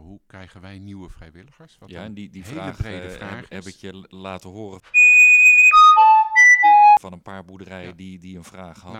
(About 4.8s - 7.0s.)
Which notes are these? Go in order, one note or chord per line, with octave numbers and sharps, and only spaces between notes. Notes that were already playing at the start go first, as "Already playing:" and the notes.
D#7
D#6
A5
B6
G#5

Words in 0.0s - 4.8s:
hoe krijgen wij nieuwe vrijwilligers? Wat ja, en die, die vraag, brede uh, vraag heb, ik je laten horen